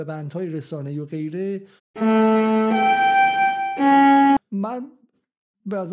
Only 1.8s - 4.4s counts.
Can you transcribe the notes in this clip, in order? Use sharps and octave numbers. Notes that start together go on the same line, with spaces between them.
A3
G5
C#4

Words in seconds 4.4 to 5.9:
من به از